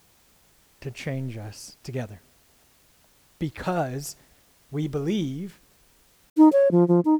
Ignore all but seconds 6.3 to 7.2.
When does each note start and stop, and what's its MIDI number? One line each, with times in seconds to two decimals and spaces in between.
6.37 6.49 63
6.53 6.71 73
6.71 6.86 53
6.88 7.00 53
7.05 7.15 63